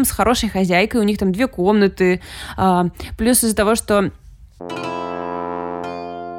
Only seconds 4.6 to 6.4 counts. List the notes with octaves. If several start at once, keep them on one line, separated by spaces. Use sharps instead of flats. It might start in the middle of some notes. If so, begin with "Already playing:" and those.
Already playing: F2
E4
F4
E4
F4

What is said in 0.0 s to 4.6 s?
с хорошей хозяйкой, у них там две комнаты, э, плюс из-за того, что